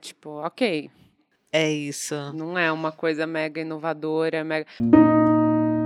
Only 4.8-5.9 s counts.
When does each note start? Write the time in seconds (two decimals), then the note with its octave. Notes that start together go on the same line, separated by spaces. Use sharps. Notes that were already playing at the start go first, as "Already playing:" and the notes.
Already playing: A#2
4.93 D#4